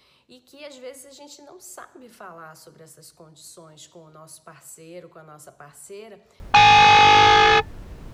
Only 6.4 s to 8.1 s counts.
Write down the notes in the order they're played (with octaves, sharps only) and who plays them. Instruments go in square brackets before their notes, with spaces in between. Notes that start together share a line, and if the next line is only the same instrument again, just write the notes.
[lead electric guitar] A4 G#5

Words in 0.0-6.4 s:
e que às vezes a gente não sabe falar sobre essas condições com o nosso parceiro, com a nossa parceira,